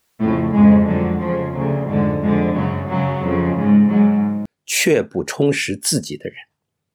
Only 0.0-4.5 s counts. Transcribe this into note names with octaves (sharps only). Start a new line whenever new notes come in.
F2 A2 C#3 A3
F2 G#2 C#3 G#3
F2 D3 F#3
F2 C#3 F3
D2 C#3 F#3
F2 G#2 D3 G#3
F2 G#2 D3 G#3
F#2 C#3 F#3
F#2 C#3 F#3
F2 C#3
G#2
G#2 F#3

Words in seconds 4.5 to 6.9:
却不充实自己的人。